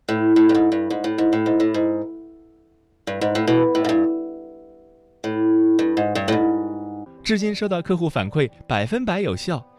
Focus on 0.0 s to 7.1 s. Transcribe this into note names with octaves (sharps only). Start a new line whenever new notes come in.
A2
A2
G2
G#2
G2
G#2
A2
G#2
A2
G#2
A2
G#2
G2
G#2
A2
B2
A2
G#2
G2
A2
G2
G#2
G2
A2
G#2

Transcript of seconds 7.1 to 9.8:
至今收到客户反馈百分百有效，